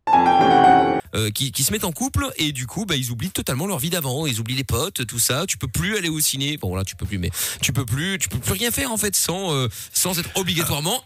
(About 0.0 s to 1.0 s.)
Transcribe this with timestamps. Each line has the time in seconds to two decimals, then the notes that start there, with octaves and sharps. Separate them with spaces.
0.07 A5
0.13 F2 G#5
0.26 G5
0.39 C3 E3 A3 C#4 G5
0.50 F#5
0.64 F2 F#5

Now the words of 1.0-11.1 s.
euh, qui, qui se mettent en couple et du coup, bah ils oublient totalement leur vie d'avant. Ils oublient les potes, tout ça. Tu peux plus aller au ciné. Bon là, tu peux plus, mais tu peux plus, tu peux plus rien faire en fait sans euh, sans être obligatoirement